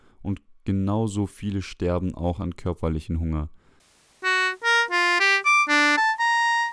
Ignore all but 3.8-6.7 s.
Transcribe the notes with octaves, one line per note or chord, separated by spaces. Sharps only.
F#4
A#4
F4
G4
D6
D4
A5
A#5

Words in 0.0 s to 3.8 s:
und genauso viele sterben auch an körperlichen Hunger.